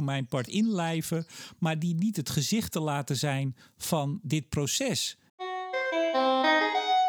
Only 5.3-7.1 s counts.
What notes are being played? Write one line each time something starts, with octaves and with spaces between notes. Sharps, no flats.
F#4
C5
E4
C4
D#4
G#4
F#5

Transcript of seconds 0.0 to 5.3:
mijn part inlijven, maar die niet het gezicht te laten zijn van dit proces.